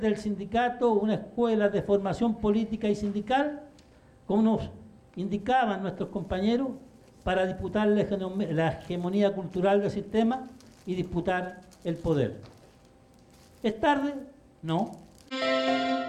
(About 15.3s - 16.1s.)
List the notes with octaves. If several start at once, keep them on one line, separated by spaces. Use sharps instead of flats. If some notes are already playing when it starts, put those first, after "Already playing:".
Already playing: C4
E5
F5